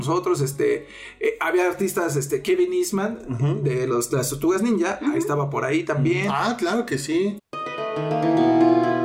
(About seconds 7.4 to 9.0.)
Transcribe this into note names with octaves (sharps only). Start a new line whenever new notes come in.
D#5
B4
A3
D#3
A#3
E3
B2
F4
E4